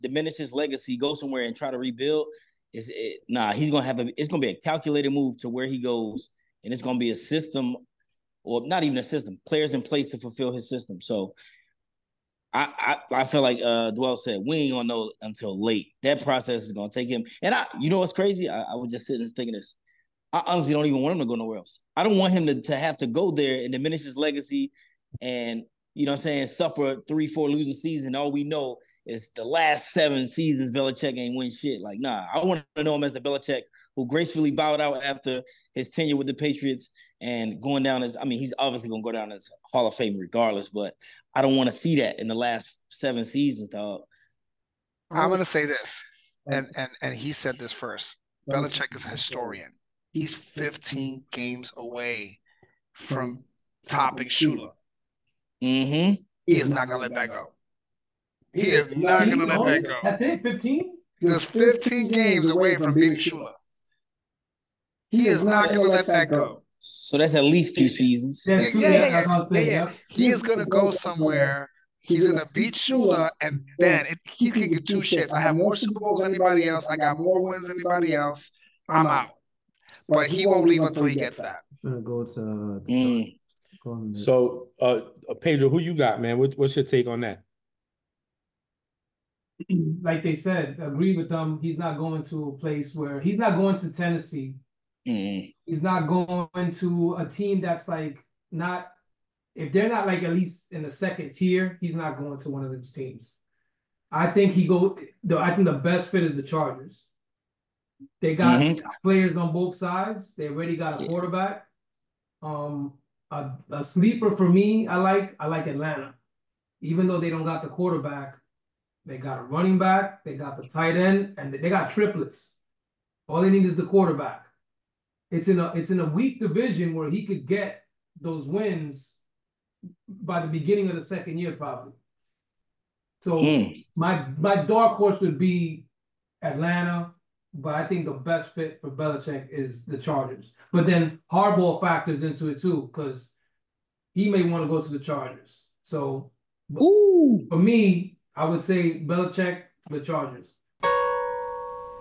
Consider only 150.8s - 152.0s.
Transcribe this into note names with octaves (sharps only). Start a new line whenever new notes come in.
B4 C#5 A#5 C#6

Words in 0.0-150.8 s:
diminish his legacy, go somewhere and try to rebuild. Is it, nah, he's gonna have a it's gonna be a calculated move to where he goes, and it's gonna be a system, or not even a system, players in place to fulfill his system. So I I, I feel like uh Duell said we ain't gonna know until late. That process is gonna take him. And I you know what's crazy? I, I was just sitting and thinking this. I honestly don't even want him to go nowhere else. I don't want him to, to have to go there and diminish his legacy and you know what I'm saying, suffer three, four losing season. All we know is the last seven seasons Belichick ain't win shit. Like, nah, I want to know him as the Belichick who gracefully bowed out after his tenure with the Patriots and going down as I mean, he's obviously gonna go down as Hall of Fame regardless, but I don't want to see that in the last seven seasons, dog. I'm gonna say this, and and and he said this first. Belichick is a historian. He's 15 games away from topping Shula. Mm-hmm. He is not gonna let that go. He is not gonna let that go. That's it, 15? He's 15 games away from beating Shula. He is not gonna let that go. So that's at least two seasons. Yeah, yeah, yeah. yeah, yeah. He is gonna go somewhere. He's gonna beat Shula, and then it, he can get two shits. I have more Super Bowls than anybody else. I got more wins than anybody else. I'm out. But he won't leave until he gets that. Gonna go to Mm. So, uh, Pedro, who you got, man? What, what's your take on that? Like they said, agree with them. He's not going to a place where he's not going to Tennessee. Mm. He's not going to a team that's like not if they're not like at least in the second tier, he's not going to one of those teams. I think he go the I think the best fit is the Chargers. They got Mhm. players on both sides. They already got a Yeah. quarterback. Um, a, a sleeper for me, I like I like Atlanta. Even though they don't got the quarterback, they got a running back, they got the tight end, and they got triplets. All they need is the quarterback. It's in a it's in a weak division where he could get those wins by the beginning of the second year, probably. So Mm. my my dark horse would be Atlanta, but I think the best fit for Belichick is the Chargers. But then Harbaugh factors into it too, because he may want to go to the Chargers. So Ooh. for me, I would say Belichick, the Chargers.